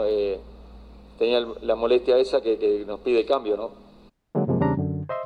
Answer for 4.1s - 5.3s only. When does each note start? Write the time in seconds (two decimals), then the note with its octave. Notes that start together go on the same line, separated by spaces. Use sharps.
4.35 D3 F#3 G#3 A#3
4.47 F#2 C3 F3 G#3 A#3
4.60 E2 C#3 G3 C4 D4 A#5
4.77 F#2 D3
5.09 C5 D#5 E5 C6